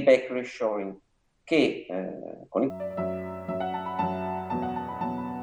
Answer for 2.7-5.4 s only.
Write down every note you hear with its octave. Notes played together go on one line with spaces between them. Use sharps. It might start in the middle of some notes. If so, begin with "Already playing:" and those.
Already playing: F#2 F#3 E5
D5
D5
F#2 F#3 E5
F#2 F#3 E5
F#5
A5
B5
F#2 F#3 A5
E2 B2 F#3 A5
F#5
A5
B5
E2 B2 F#3 A5
B5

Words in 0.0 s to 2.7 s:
back reshoring, che, eh, con il